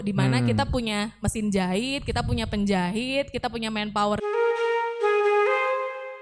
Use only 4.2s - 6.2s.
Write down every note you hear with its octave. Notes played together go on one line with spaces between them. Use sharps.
G#4
A#4
A#4
G#4
G#4
C5